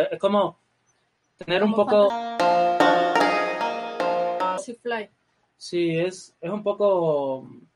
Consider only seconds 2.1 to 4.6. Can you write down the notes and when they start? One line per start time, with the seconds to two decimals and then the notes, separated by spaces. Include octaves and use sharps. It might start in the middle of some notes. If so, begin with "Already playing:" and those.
Already playing: A#3
2.40 F3
2.80 F3 F#4
3.15 A#4
3.20 D#4 G#4
3.61 A#3
4.00 F3
4.40 F#3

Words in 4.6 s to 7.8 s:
Flight. Sí, es, es un poco.